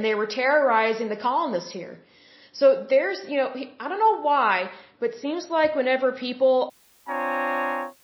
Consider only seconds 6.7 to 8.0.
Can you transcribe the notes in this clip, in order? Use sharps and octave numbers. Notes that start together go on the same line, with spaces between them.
C4 D4 F4 C#5 G#5 A#5